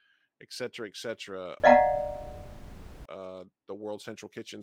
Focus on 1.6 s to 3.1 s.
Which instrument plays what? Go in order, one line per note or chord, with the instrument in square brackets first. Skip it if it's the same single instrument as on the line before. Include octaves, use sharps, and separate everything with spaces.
[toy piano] D5 D#5 F5 F#5 A#5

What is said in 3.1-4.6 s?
Uh, the World Central Kitchen.